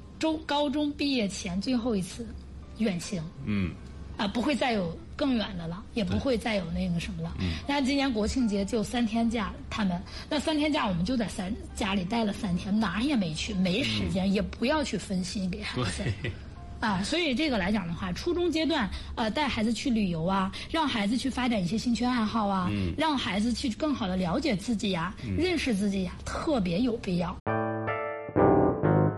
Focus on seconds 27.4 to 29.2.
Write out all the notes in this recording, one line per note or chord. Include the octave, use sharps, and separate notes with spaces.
A2 D5 G5
A4 D5 E5 F5
B1 E2 G2 C3
G#1 F3 F#3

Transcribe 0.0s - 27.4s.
中高中毕业前最后一次远行。嗯啊，不会再有更远的了，也不会再有那个什么了。嗯，那今年国庆节就三天假，他们那三天假我们就在三家里待了三天，哪儿也没去，没时间，也不要去分心给孩子。对，啊，所以这个来讲的话，初中阶段，呃，带孩子去旅游啊，让孩子去发展一些兴趣爱好啊，嗯让孩子去更好的了解自己呀、认识自己呀、特别有必要。